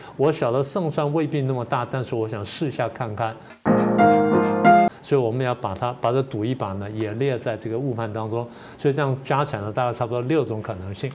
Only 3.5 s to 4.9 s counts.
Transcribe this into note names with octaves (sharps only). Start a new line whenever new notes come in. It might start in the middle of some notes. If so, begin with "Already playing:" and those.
A#1 A#2 F3 G#3
G#2 D#3 A#3 F5
G#2 F3 A#3 F4
F3 G#3 F5